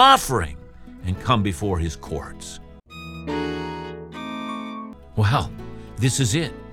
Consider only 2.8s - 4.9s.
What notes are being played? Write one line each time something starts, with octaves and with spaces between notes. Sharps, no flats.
D#2 E3 D#6
D4 F#4 G#4 A4 A#5
A3 C4 D#4 D6
C#6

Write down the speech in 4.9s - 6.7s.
Well, this is it.